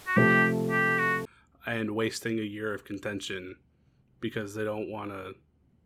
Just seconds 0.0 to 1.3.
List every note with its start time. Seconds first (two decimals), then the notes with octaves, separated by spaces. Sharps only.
0.07 F#4
0.16 C3 F3 A3 G4
0.71 G4
0.98 F#4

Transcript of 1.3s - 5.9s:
and wasting a year of contention because they don't want to